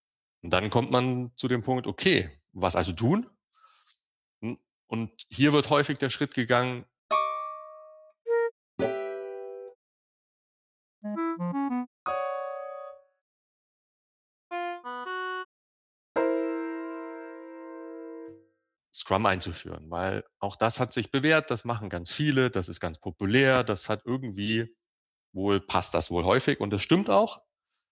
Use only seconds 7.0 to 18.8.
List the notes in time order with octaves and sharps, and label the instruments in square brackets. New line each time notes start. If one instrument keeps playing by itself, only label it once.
[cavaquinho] D#5 C#6 D6
[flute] A#4
[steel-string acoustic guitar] G4 B4 C#5 E5 G5
[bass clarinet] G#3
E4
F3
C#4
B3
[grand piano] C#5 D5 F#5 C#6 D#6
[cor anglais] F4
B3
F#4
[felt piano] E4 A#4 C5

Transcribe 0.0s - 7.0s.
Und dann kommt man zu dem Punkt, okay, was also tun? Und hier wird häufig der Schritt gegangen,